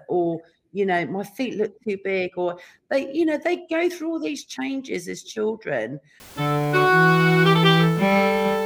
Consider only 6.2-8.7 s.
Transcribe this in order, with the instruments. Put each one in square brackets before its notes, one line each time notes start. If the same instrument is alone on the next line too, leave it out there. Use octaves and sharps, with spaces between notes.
[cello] D3 [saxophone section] A4
[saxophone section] F#4
[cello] E3
[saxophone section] G4
A4
G4
A4
[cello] G3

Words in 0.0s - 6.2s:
or, you know, my feet look too big, or they, you know, they go through all these changes as children